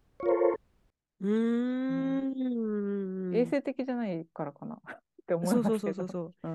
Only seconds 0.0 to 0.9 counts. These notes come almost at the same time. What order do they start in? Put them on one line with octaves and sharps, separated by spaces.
C#5 F4 A#4 C5 A4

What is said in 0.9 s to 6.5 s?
うーん。衛生的じゃないからかな って思いそうますけど。そうそうそうそう。